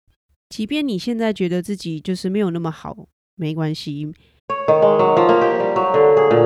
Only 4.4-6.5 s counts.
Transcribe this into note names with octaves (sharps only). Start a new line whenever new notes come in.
C#5
D#3
G#3
F#3
F3
A#3
G4
G3
F#3
D3
G#4
A#2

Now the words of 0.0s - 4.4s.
即便你现在觉得自己就是没有那么好，没关系。